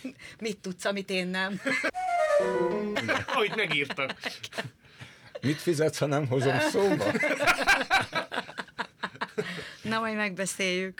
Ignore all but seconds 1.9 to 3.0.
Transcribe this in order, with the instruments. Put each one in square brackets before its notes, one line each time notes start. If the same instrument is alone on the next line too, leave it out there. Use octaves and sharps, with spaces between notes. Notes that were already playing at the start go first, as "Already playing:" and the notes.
[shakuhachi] F#5
F5
D#5
D5
[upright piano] F#3 [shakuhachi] B4
[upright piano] F3
G#3